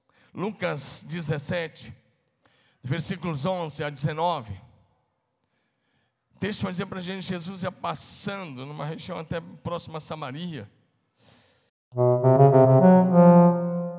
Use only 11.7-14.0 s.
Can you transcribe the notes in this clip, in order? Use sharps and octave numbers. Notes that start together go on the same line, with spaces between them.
B2
C3
C#3
C3
C3
F#3
F3